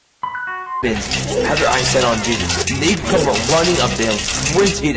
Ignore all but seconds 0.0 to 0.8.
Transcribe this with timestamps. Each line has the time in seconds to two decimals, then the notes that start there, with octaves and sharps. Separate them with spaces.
0.23 B5
0.35 F#6
0.47 F#4
0.66 C6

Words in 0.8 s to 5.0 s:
demons, have their eyes set on Jesus. And they come running up to him, frenzied